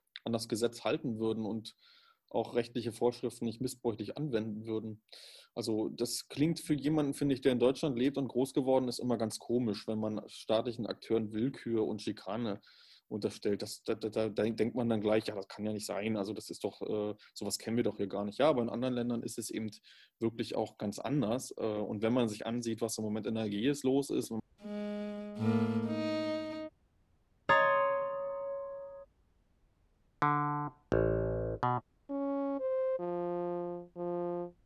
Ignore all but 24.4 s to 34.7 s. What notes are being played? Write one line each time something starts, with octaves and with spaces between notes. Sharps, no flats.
G#3
A2 A#3
D#4
C#5 A#5 C6 D#6 A6 C7
D3
A1
B2
C#4
C5
F3
F3